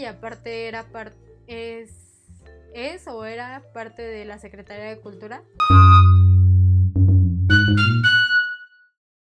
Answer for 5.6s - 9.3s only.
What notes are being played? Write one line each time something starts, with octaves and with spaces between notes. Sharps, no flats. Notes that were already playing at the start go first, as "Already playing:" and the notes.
Already playing: D#6
F#2
F#2
F#2
F2
F#2
G#2 F#6
G#2
F6
A#2
F#6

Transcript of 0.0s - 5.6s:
aparte era parte... Es, es o era parte de la Secretaría de Cultura.